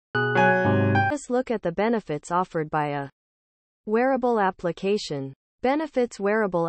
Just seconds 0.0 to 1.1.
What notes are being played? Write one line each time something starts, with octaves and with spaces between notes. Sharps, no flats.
B2 G#4 F#6
F#3 G#5
G#2 C3
G5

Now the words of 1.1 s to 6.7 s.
us look at the benefits offered by a wearable application. Benefits Wearable